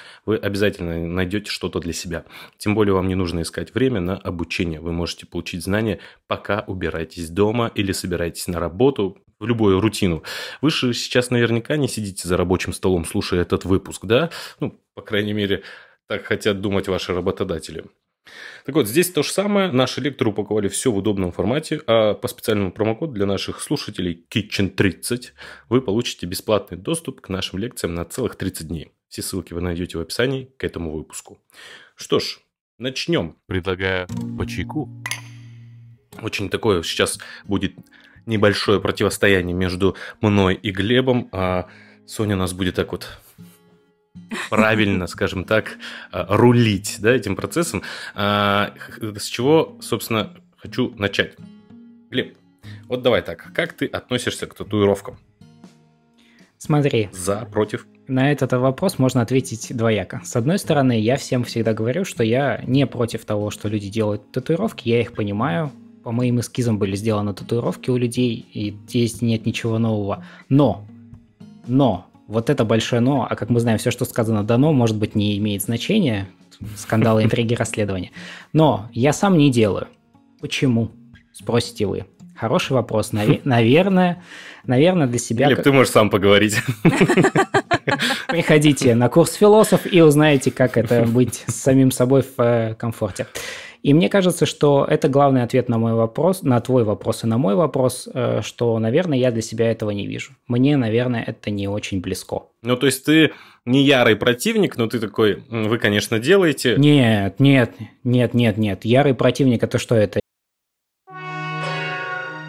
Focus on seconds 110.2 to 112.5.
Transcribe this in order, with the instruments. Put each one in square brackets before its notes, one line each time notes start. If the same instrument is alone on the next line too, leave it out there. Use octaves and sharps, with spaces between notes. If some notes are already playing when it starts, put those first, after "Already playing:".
[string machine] D#3 A#5 [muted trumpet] F#4
[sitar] C3 C#5